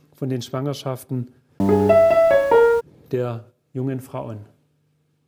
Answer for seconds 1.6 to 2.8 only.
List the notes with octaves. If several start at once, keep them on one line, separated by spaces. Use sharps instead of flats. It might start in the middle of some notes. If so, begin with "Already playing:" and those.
Already playing: G2
G#4
E5
E5
C#5
A#4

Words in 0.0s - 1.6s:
von den Schwangerschaften